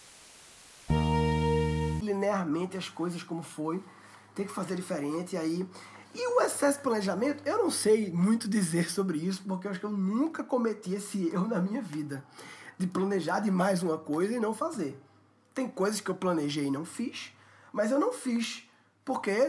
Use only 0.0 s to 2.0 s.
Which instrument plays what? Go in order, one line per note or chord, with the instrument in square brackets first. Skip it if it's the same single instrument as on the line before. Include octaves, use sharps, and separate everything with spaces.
[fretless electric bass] D#2 [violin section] A#4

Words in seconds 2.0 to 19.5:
linearmente as coisas como foi. Tem que fazer diferente. E aí. E o excesso de planejamento, eu não sei muito dizer sobre isso, porque eu acho que eu nunca cometi esse erro na minha vida. De planejar demais uma coisa e não fazer. Tem coisas que eu planejei e não fiz, mas eu não fiz porque